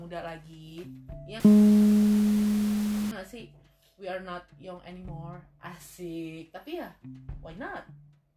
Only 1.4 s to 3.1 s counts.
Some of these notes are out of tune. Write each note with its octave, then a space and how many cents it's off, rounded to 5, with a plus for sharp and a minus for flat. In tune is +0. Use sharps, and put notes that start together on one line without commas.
G#3 +15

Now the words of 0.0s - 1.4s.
muda lagi ya